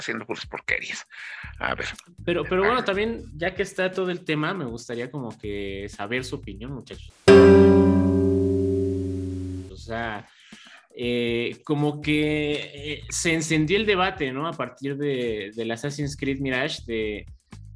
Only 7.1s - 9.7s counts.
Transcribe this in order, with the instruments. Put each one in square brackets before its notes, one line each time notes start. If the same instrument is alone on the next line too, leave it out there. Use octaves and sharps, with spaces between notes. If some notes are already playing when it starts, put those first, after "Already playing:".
[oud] F#2 G3 G4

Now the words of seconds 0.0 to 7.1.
haciendo puras porquerías. A ver. Pero, pero bueno, también, ya que está todo el tema, me gustaría como que saber su opinión, muchachos.